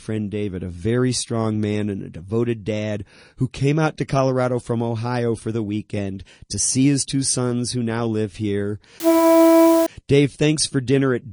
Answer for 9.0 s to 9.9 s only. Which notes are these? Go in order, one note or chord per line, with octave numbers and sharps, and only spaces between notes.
E4